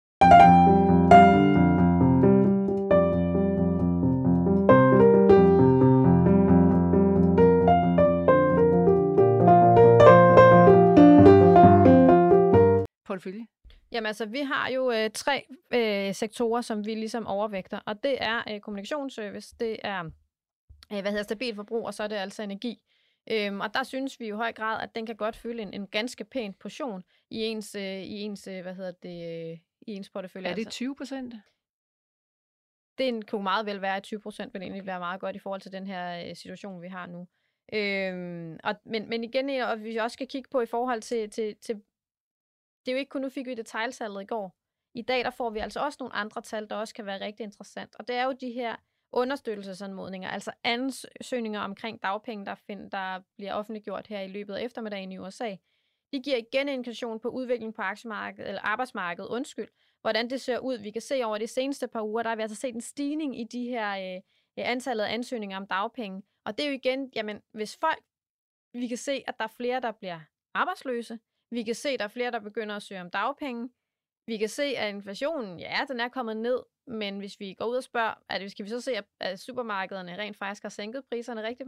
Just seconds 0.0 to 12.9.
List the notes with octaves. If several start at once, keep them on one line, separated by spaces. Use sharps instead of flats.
F2 G5
F5
F2 G5
G3
F2
G3 F5
D3
F2
F2
C3
G3
G3
G3
F2 D5
F2
G3
F2
F2
C3
F2
G3
C3 C5
G3
A#4
G3
G4
F2
C3
C3
F2
G3
F2
F2
G3
F2
F2 A#4
F2
F5
F2
D5
F2
D3 C5
F2
A#4
F3
G4
D3
A#2 G4
F3
F4
A#2
A#4
A#2
D5
F3 C5
A#2
C5
F3
G4
F3
F3 D4
G2
G4
F3
F4
G2
F3 C4
F3 F4
F3 G4
G2 A#4